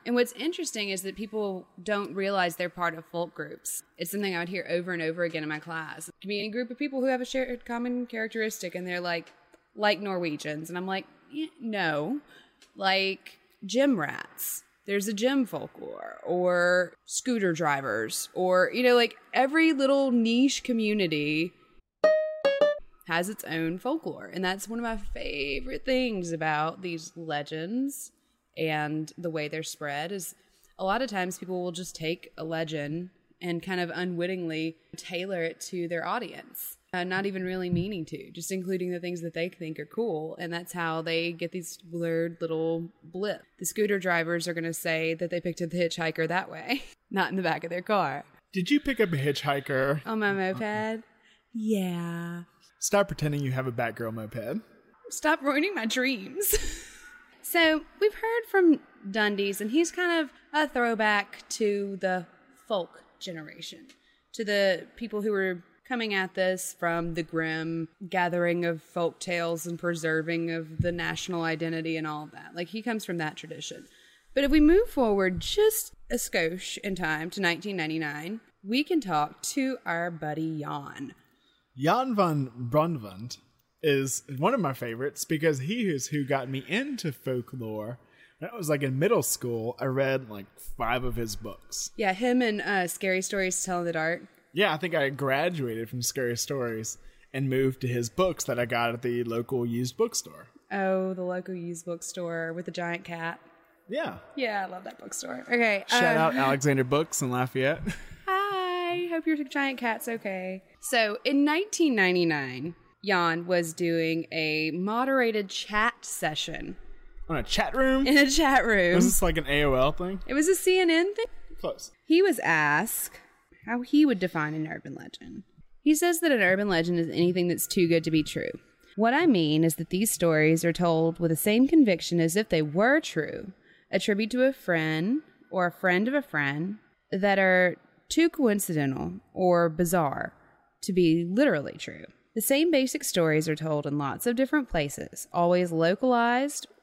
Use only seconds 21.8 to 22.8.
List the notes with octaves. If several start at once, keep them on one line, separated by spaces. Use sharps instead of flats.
D#5
C#5
D5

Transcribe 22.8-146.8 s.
has its own folklore. And that's one of my favorite things about these legends and the way they're spread is a lot of times people will just take a legend and kind of unwittingly tailor it to their audience. Uh, not even really meaning to, just including the things that they think are cool. And that's how they get these blurred little blip. The scooter drivers are going to say that they picked up the hitchhiker that way, not in the back of their car. Did you pick up a hitchhiker? On my moped? Yeah. Stop pretending you have a Batgirl moped. Stop ruining my dreams. so, we've heard from Dundes, and he's kind of a throwback to the folk generation, to the people who were coming at this from the Grimm gathering of folk tales and preserving of the national identity and all of that. Like, he comes from that tradition. But if we move forward just a skosh in time to 1999, we can talk to our buddy Jan. Jan van Brunvand is one of my favorites because he is who got me into folklore. When I was like in middle school, I read like five of his books. Yeah, him and uh, Scary Stories to Tell in the Dark. Yeah, I think I graduated from Scary Stories and moved to his books that I got at the local used bookstore. Oh, the local used bookstore with the giant cat. Yeah. Yeah, I love that bookstore. Okay. Shout um, out Alexander Books in Lafayette. Hi, hope your giant cat's okay. So, in 1999, Jan was doing a moderated chat session On a chat room? in a chat room. Was this like an AOL thing? It was a CNN thing. Close. He was asked how he would define an urban legend. He says that an urban legend is anything that's too good to be true. What I mean is that these stories are told with the same conviction as if they were true, a tribute to a friend or a friend of a friend that are too coincidental or bizarre to be literally true. The same basic stories are told in lots of different places, always localized